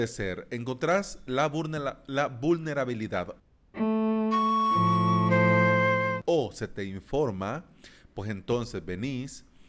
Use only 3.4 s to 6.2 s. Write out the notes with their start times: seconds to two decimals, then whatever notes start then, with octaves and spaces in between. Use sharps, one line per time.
3.75 A3
4.31 C#6
4.72 A2 F3
5.30 C5